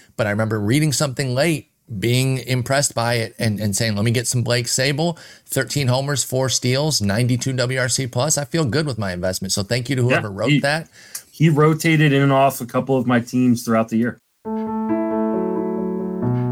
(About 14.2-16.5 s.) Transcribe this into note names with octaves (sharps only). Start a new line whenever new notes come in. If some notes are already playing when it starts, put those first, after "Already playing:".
A3
A3
E4
A3
F#3
E4
F#3
F#3
B2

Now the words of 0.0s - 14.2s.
but I remember reading something late, being impressed by it, and, and saying, "Let me get some Blake Sabol. Thirteen homers, four steals, ninety-two WRC plus. I feel good with my investment. So thank you to whoever Yeah, wrote he- that. He rotated in and off a couple of my teams throughout the year.